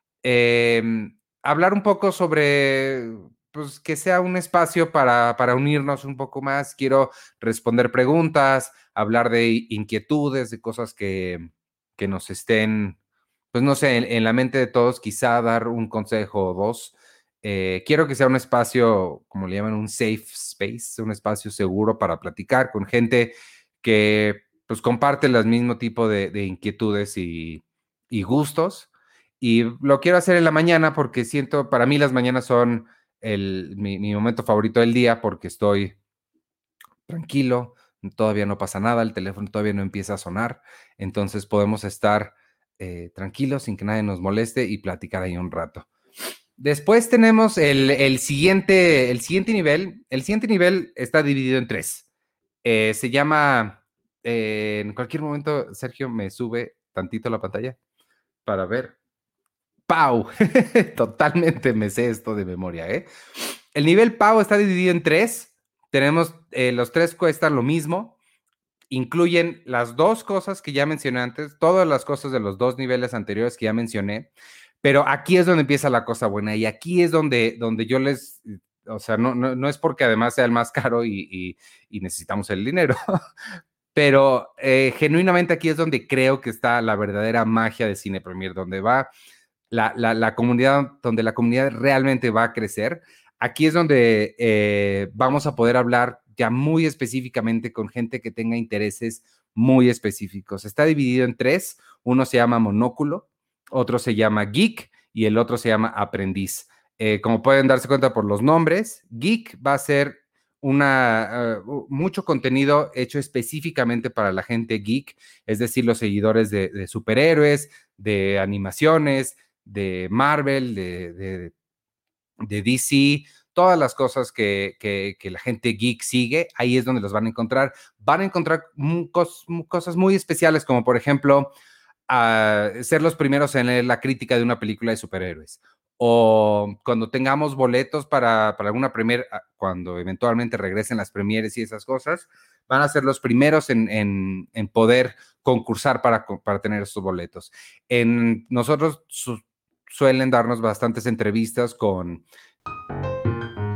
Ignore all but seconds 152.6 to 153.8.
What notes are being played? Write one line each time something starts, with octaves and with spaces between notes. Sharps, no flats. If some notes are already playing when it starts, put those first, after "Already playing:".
D#6
F#1
C5
A#2
G6
G#2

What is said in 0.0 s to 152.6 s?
eh, hablar un poco sobre, pues que sea un espacio para, para unirnos un poco más. Quiero responder preguntas, hablar de inquietudes, de cosas que, que nos estén, pues no sé, en, la mente de todos, quizá dar un consejo o dos. Eh, quiero que sea un espacio, como le llaman, un safe space, un espacio seguro para platicar con gente que pues comparte el mismo tipo de, de inquietudes y, gustos. Y lo quiero hacer en la mañana porque siento, para mí las mañanas son el, mi, momento favorito del día porque estoy tranquilo, todavía no pasa nada, el teléfono todavía no empieza a sonar, entonces podemos estar eh, tranquilos sin que nadie nos moleste y platicar ahí un rato. Después tenemos el, siguiente, el siguiente nivel. El siguiente nivel está dividido en tres. Eh, se llama, eh, en cualquier momento, Sergio me sube tantito la pantalla para ver. Pau. Totalmente me sé esto de memoria, ¿eh? El nivel Pau está dividido en tres. Tenemos, eh, los tres cuestan lo mismo. Incluyen las dos cosas que ya mencioné antes, todas las cosas de los dos niveles anteriores que ya mencioné. Pero aquí es donde empieza la cosa buena y aquí es donde, donde yo les, o sea, no, no, es porque además sea el más caro y, necesitamos el dinero, pero eh, genuinamente aquí es donde creo que está la verdadera magia de Cine Premier, donde va la, comunidad, donde la comunidad realmente va a crecer. Aquí es donde eh, vamos a poder hablar ya muy específicamente con gente que tenga intereses muy específicos. Está dividido en tres. Uno se llama monóculo, otro se llama geek y el otro se llama aprendiz. Eh, como pueden darse cuenta por los nombres, geek va a ser una, uh, mucho contenido hecho específicamente para la gente geek, es decir, los seguidores de superhéroes, de animaciones, de Marvel, de, de, DC, todas las cosas que, la gente geek sigue, ahí es donde los van a encontrar. Van a encontrar cosas muy especiales, como por ejemplo, ah, ser los primeros en leer la crítica de una película de superhéroes. O cuando tengamos boletos para, alguna premier, ah, cuando eventualmente regresen las premieres y esas cosas, van a ser los primeros en, poder concursar para, para tener esos boletos. En nosotros suelen darnos bastantes entrevistas con,